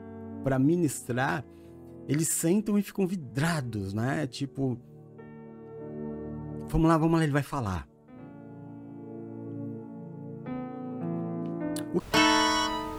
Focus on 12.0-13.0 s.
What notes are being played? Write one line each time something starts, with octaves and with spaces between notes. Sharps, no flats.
A3 D#4 A4 B5 C#6 F#6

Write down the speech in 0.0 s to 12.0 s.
para ministrar, eles sentam e ficam vidrados, né? Tipo, vamos lá, vamos lá, ele vai falar. O